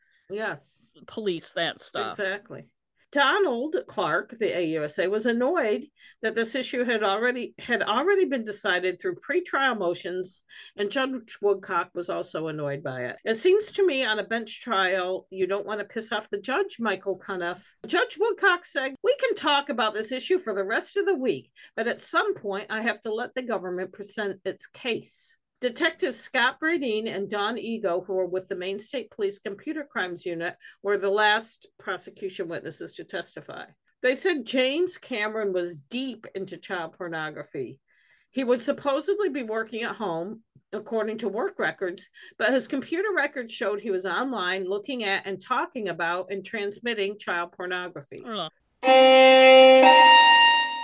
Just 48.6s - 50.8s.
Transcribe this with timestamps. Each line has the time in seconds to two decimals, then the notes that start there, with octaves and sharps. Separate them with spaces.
48.85 C4
49.85 A#5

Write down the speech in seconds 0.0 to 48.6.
Yes. police that stuff. Exactly. Donald Clark, the AUSA, was annoyed that this issue had already had already been decided through pretrial motions, and Judge Woodcock was also annoyed by it. It seems to me on a bench trial, you don't want to piss off the judge, Michael Cunniff. Judge Woodcock said, We can talk about this issue for the rest of the week, but at some point I have to let the government present its case. Detectives Scott Bradeen and Dawn Ego, who were with the Maine State Police Computer Crimes Unit, were the last prosecution witnesses to testify. They said James Cameron was deep into child pornography. He would supposedly be working at home, according to work records, but his computer records showed he was online looking at and talking about and transmitting child pornography.